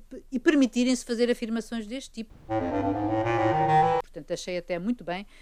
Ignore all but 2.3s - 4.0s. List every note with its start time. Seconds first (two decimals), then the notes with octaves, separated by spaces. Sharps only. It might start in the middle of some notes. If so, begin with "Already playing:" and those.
2.49 A2
2.60 F2
2.72 G2
2.83 G2
2.94 G#2
3.09 A2
3.23 A#2
3.38 A2
3.52 D#3
3.68 D#3
3.82 E3